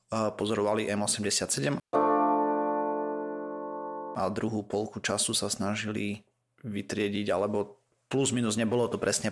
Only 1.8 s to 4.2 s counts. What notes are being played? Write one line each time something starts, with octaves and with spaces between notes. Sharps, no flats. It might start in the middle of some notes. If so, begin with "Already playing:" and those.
F3 A3 D4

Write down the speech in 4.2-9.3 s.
a druhú polku času sa snažili vytriediť, alebo plus minus nebolo to presne